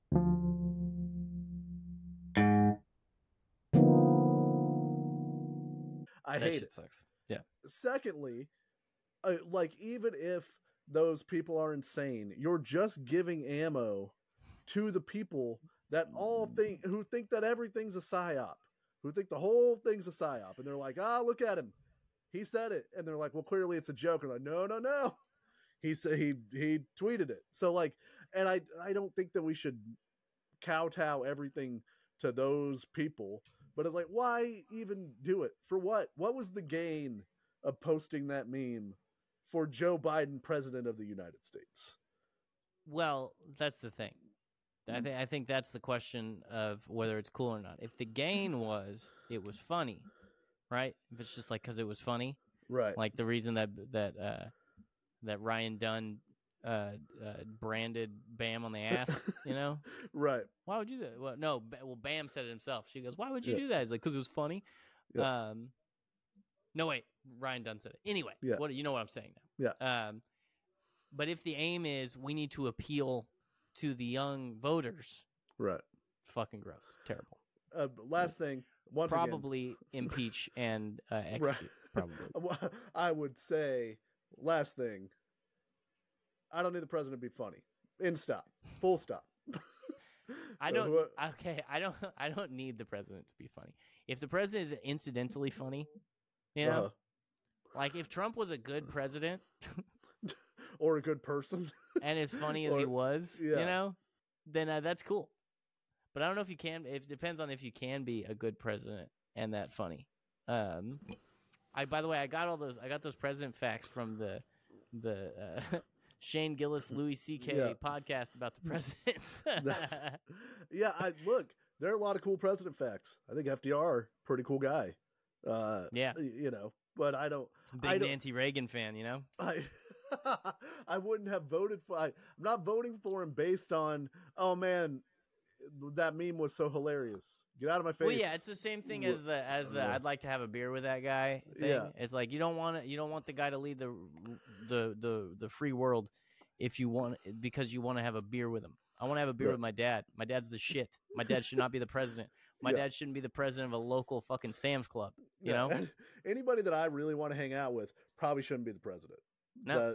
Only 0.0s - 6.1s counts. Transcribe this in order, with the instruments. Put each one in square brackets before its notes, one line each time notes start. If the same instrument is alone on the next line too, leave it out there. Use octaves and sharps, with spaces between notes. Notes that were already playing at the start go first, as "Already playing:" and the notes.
[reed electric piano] D2 F3
[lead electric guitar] G#2
[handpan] D3 F3 A#3 B3 D#4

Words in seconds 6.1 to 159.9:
I that hate shit it. sucks. Yeah. Secondly, uh, like even if those people are insane, you're just giving ammo to the people that all think who think that everything's a psyop, who think the whole thing's a psyop, and they're like, ah, look at him, he said it, and they're like, well, clearly it's a joke, and like, no, no, no, he said he he tweeted it, so like, and I I don't think that we should kowtow everything to those people, but it's like, why even do it? For what? What was the gain of posting that meme for Joe Biden, president of the United States? Well, that's the thing. I think I think that's the question of whether it's cool or not. If the gain was it was funny, right? If it's just like because it was funny, Right. like the reason that that uh, that Ryan Dunn uh, uh, branded Bam on the ass, you know, right. why would you do that? Well, no, well, Bam said it himself. She goes, "Why would you Yeah. do that?" He's like, "Cause it was funny." Yeah. Um, no, wait, Ryan Dunn said it. Anyway, Yeah. what you know what I'm saying now? Yeah. Um, but if the aim is we need to appeal to the young voters, Right. fucking gross, terrible. Uh, last thing, once Probably impeach and uh, execute. Probably. I would say last thing. I don't need the president to be funny. In stop. Full stop. I don't. Okay, I don't. I don't need the president to be funny. If the president is incidentally funny, you know, uh, like if Trump was a good president or a good person. and as funny as he Or- was, you know, then uh, that's cool. But I don't know if you can. It depends on if you can be a good president and that funny. Um, I by the way, I got all those. I got those president facts from the the uh, Shane Gillis Louis C.K. Yeah. podcast about the presidents. Yeah, I look. There are a lot of cool president facts. I think FDR, pretty cool guy. Uh, yeah, you know, but I don't. I big don't. Nancy Reagan fan. You know. I I wouldn't have voted for. I, I'm not voting for him based on. Oh man, that meme was so hilarious. Get out of my face. Well, yeah, it's the same thing as the as the Yeah. I'd like to have a beer with that guy thing. Yeah. It's like you don't want to, you don't want the guy to lead the the the the free world if you want because you want to have a beer with him. I want to have a beer Right. with my dad. My dad's the shit. My dad should not be the president. My Yeah. dad shouldn't be the president of a local fucking Sam's Club. You Yeah, know? anybody that I really want to hang out with probably shouldn't be the president. No.